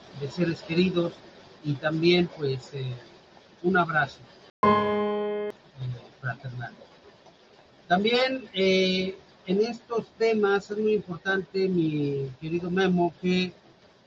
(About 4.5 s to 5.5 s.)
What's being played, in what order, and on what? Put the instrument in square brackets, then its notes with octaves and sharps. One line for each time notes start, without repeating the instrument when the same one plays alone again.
[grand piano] G#3 C6